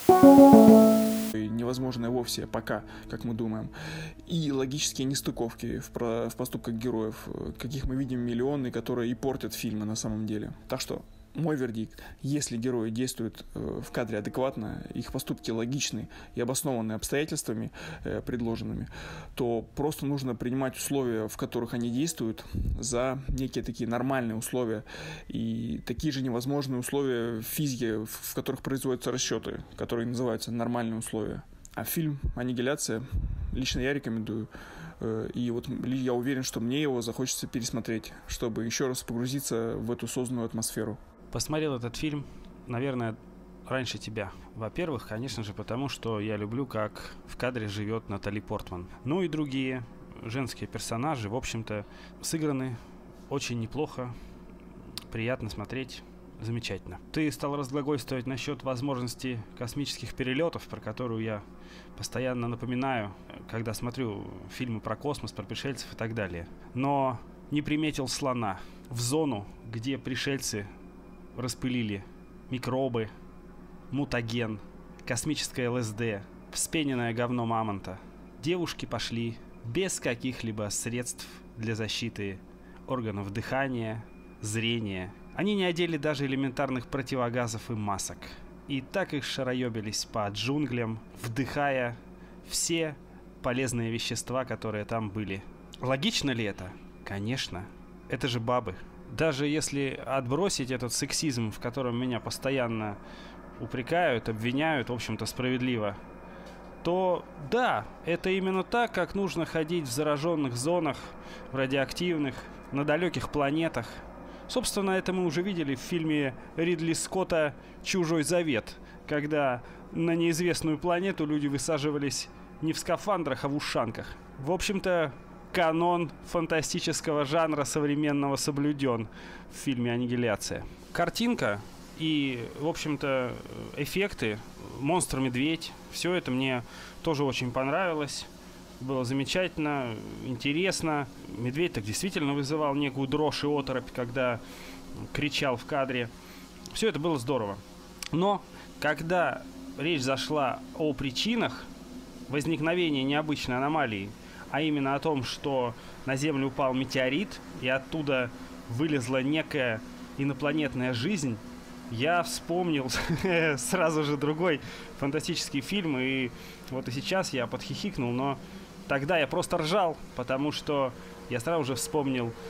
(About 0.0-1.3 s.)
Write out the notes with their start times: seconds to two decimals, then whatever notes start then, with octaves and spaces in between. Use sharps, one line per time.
0.09 F#4
0.23 C#4
0.38 C#4
0.53 A3
0.68 A3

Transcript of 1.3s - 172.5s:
и невозможное вовсе, пока, как мы думаем, и логические нестыковки в, про, в поступках героев, э, каких мы видим миллионы, которые и портят фильмы на самом деле. Так что мой вердикт. Если герои действуют э, в кадре адекватно, их поступки логичны и обоснованы обстоятельствами э, предложенными, то просто нужно принимать условия, в которых они действуют, за некие такие нормальные условия и такие же невозможные условия в физике, в которых производятся расчеты, которые называются нормальные условия. А фильм «Аннигиляция» лично я рекомендую. Э, и вот я уверен, что мне его захочется пересмотреть, чтобы еще раз погрузиться в эту созданную атмосферу. Посмотрел этот фильм, наверное, раньше тебя. Во-первых, конечно же, потому что я люблю, как в кадре живет Натали Портман. Ну и другие женские персонажи, в общем-то, сыграны очень неплохо, приятно смотреть замечательно. Ты стал разглагольствовать насчет возможности космических перелетов, про которую я постоянно напоминаю, когда смотрю фильмы про космос, про пришельцев и так далее. Но не приметил слона в зону, где пришельцы распылили микробы, мутаген, космическое ЛСД, вспененное говно мамонта. Девушки пошли без каких-либо средств для защиты органов дыхания, зрения. Они не одели даже элементарных противогазов и масок. И так их шароебились по джунглям, вдыхая все полезные вещества, которые там были. Логично ли это? Конечно. Это же бабы. Даже если отбросить этот сексизм, в котором меня постоянно упрекают, обвиняют, в общем-то, справедливо, то да, это именно так, как нужно ходить в зараженных зонах, в радиоактивных, на далеких планетах. Собственно, это мы уже видели в фильме Ридли Скотта «Чужой завет», когда на неизвестную планету люди высаживались не в скафандрах, а в ушанках. В общем-то, канон фантастического жанра современного соблюден в фильме «Аннигиляция». Картинка и, в общем-то, эффекты, монстр-медведь, все это мне тоже очень понравилось. Было замечательно, интересно. Медведь так действительно вызывал некую дрожь и оторопь, когда кричал в кадре. Все это было здорово. Но когда речь зашла о причинах возникновения необычной аномалии, а именно о том, что на Землю упал метеорит, и оттуда вылезла некая инопланетная жизнь, я вспомнил сразу же другой фантастический фильм, и вот и сейчас я подхихикнул, но тогда я просто ржал, потому что я сразу же вспомнил